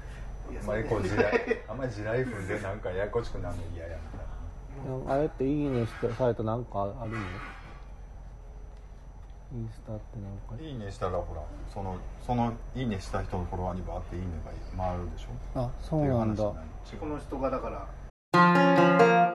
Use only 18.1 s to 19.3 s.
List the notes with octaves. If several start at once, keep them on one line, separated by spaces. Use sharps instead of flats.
F3
C#4
F3
A#3